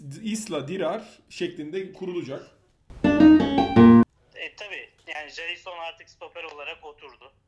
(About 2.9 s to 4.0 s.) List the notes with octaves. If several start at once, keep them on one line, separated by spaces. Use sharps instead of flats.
D4
D#4
C#4
G5
A#2